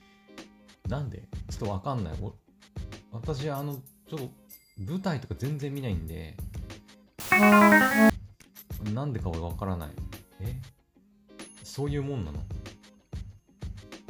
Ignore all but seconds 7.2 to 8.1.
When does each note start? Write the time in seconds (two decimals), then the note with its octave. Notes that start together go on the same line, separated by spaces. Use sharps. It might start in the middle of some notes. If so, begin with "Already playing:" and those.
7.32 G#3 F#4
7.43 F#4
7.52 F4
7.61 E4
7.72 D#4
7.81 C4
7.91 A3 C#4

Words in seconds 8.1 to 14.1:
なんでかわからない。え？そういうもんなの？わ